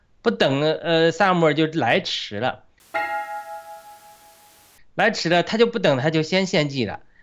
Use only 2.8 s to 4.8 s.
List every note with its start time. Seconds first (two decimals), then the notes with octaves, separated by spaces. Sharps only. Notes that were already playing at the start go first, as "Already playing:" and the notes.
2.94 E5 G#5 F6 A#6 C7 E7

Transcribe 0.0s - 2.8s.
不等，呃，萨姆尔就来迟了，